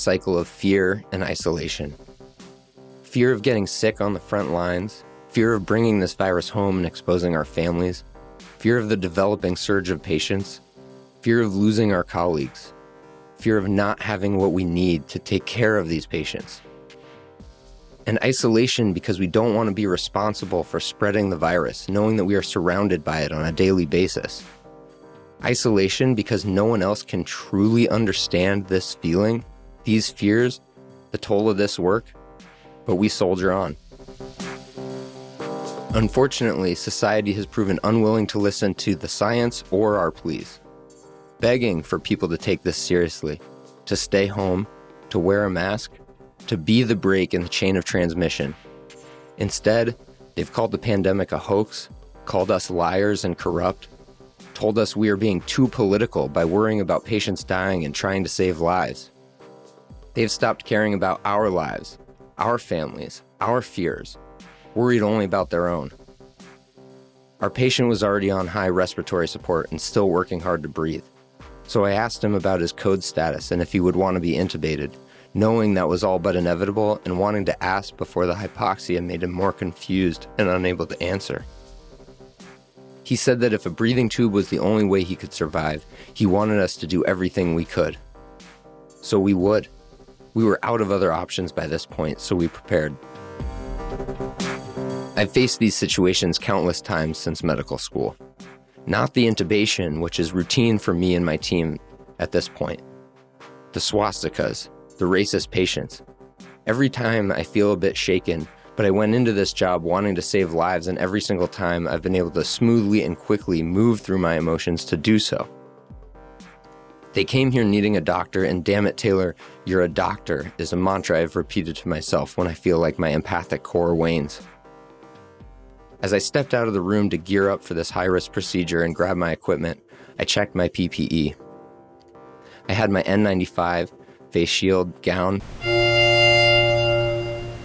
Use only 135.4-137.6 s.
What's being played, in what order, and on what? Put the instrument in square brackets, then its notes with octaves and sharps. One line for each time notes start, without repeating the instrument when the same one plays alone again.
[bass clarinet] A#2 [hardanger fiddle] F5